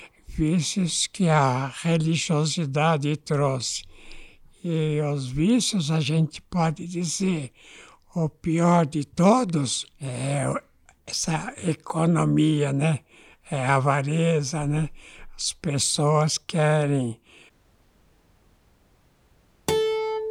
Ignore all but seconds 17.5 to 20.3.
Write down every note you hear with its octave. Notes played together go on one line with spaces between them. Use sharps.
A4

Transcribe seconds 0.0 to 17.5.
Vícios que a religiosidade trouxe. E os vícios, a gente pode dizer, o pior de todos é essa economia, né? É a avareza, né? As pessoas querem